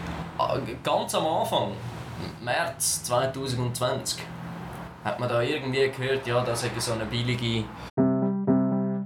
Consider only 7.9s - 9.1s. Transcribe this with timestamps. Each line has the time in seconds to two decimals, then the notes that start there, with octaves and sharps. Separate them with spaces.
7.97 C3 G3
8.22 G3
8.47 C3 G3
8.72 G3